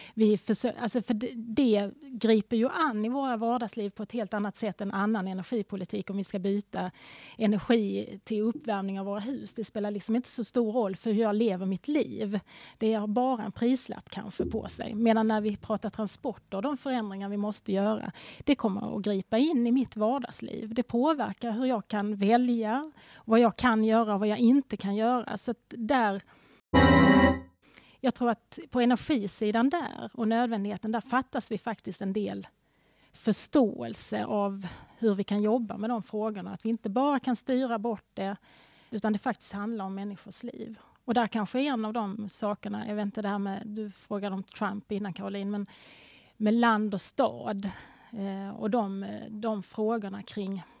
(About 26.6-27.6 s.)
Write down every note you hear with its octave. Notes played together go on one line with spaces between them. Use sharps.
E2 G2 C4 C#4 B5 A#6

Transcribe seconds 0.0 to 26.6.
Vi försöker, alltså för det, det griper ju an i våra vardagsliv på ett helt annat sätt än annan energipolitik om vi ska byta energi till uppvärmning av våra hus. Det spelar liksom inte så stor roll för hur jag lever mitt liv. Det har bara en prislapp kanske på sig. Medan när vi pratar transporter och de förändringar vi måste göra, det kommer att gripa in i mitt vardagsliv. Det påverkar hur jag kan välja, vad jag kan göra och vad jag inte kan göra. Så där,